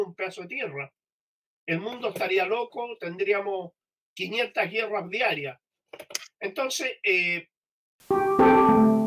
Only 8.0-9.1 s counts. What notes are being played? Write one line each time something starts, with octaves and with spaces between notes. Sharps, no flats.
G4
C4 G4 A4
A3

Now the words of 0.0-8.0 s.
un pedazo de tierra? El mundo estaría loco, tendríamos 500 guerras diarias. Entonces, eh,